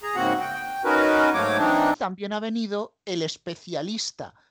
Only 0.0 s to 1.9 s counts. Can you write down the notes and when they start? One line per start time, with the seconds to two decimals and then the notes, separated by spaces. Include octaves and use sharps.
0.03 G#4 A#5
0.16 G#2 C#3 A#3 C4 F#4 F#5
0.40 G5
0.85 C#4 D#4 F#4 A#4 B4
1.34 G#2 F#3 A3 A#3 C#5 D6
1.58 E3 C4 D4 D#4